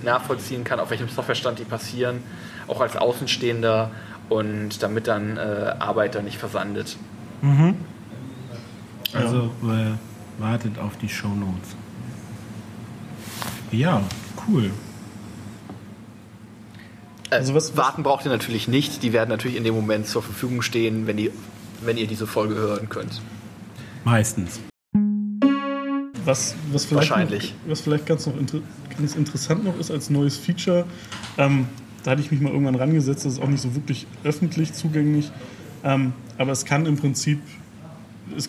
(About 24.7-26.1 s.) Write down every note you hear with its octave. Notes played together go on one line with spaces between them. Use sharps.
G#3
C#4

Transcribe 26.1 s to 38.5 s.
Was, was, vielleicht Wahrscheinlich. Noch, was vielleicht ganz, noch inter ganz interessant noch ist als neues Feature, ähm, da hatte ich mich mal irgendwann rangesetzt, das ist auch nicht so wirklich öffentlich zugänglich, ähm, aber es kann im Prinzip, es